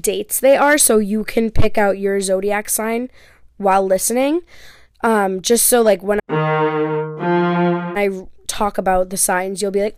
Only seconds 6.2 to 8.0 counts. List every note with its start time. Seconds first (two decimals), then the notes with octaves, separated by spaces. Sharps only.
6.31 D#3
7.21 F3